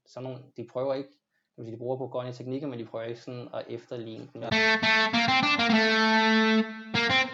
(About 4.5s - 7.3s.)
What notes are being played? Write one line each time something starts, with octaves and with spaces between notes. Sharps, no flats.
A3
A3
A#3
C4
D4
A#3
A#3
A3
A#3
C4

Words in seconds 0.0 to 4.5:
Sådan nogle, de prøver ikke, kan sige, de bruger Bourgogne teknikker, men de prøver ikke sådan at efterligne den Nej.